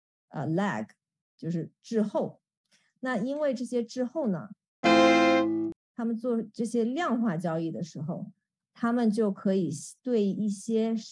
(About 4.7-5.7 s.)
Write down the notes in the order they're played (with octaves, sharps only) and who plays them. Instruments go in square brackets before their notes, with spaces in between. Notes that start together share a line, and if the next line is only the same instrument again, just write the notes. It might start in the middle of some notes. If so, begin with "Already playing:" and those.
[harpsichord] A2 E3 [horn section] C4 F4 C5